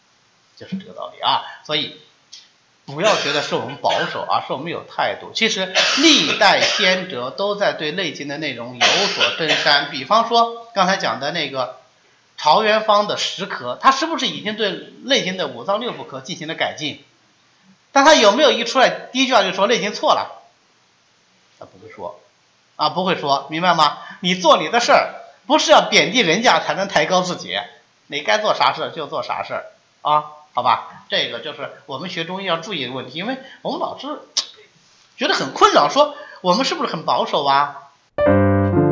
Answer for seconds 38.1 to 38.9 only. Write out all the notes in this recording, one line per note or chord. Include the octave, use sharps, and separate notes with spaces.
D5
G2 C5
D3 F3